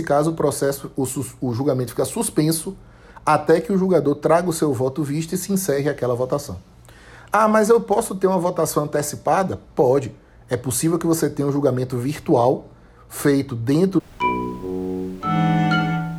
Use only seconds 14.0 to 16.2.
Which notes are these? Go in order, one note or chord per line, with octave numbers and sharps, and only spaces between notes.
B1 B5 D7
F#2
G#2 E3 D4 F#5 E6
F6 F#7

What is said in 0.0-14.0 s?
caso, o processo, o, o julgamento fica suspenso até que o julgador traga o seu voto visto e se encerre aquela votação. Ah, mas eu posso ter uma votação antecipada? Pode. É possível que você tenha um julgamento virtual feito dentro